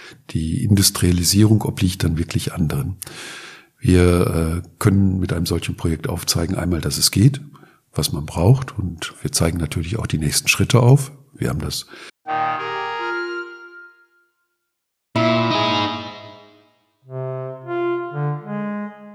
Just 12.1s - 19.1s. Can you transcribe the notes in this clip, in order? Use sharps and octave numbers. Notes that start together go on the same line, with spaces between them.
A#2 D#3 G5
G4 G#4 A#4
F4 F6
A#2 E4
D#4 G#4
C3
F4
D3
G#3